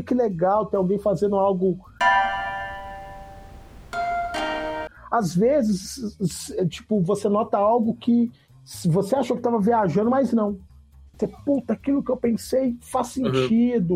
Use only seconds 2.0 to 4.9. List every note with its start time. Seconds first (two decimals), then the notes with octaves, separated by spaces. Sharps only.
2.01 D5 F5 G5 B5
3.93 F5
4.34 D#4 G4 A#4